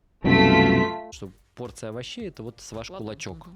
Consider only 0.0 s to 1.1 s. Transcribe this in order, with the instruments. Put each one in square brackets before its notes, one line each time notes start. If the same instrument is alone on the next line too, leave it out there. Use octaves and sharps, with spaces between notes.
[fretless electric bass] C2 F#2 B2 [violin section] A3 F4 B6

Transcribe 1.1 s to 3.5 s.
что порция овощей это вот с ваш Ладошка. кулачок.